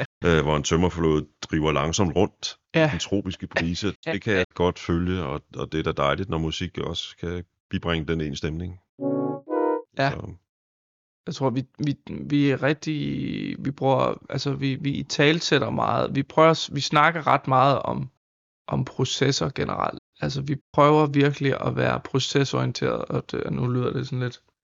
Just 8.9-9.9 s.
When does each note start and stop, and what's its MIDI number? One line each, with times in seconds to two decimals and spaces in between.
9.01 9.33 47
9.01 9.33 50
9.01 9.33 61
9.49 9.74 63
9.49 9.74 65
9.49 9.74 67
9.49 9.74 70
9.49 9.74 71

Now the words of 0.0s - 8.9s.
øh, hvor en tømmerflåde driver langsomt rundt ja. den tropiske brise. Det kan jeg godt følge, og, og det er da dejligt, når musik også kan bibringe den ene stemning.